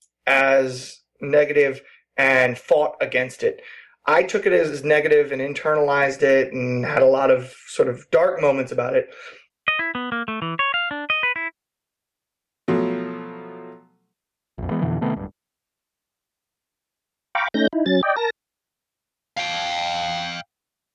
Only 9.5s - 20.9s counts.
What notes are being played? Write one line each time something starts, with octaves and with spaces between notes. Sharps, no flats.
D#5
E4
B3
A#3
A3
E3
C#5
F5
D4
D#5
B4
E4
B2 F3 F#3 A3
A#1 F2
E3 G#3 B3
F2 B2 D3 E3
C3 D#3 A3 B3
D1 G2
F5 G5 A#5 B5 C#6 D6
A3 C#4 D#4 G6 A#6
D#4 E4
F#3 C#4 A6
D5 D#5 G5
A#4 A5 A#6
F5 G5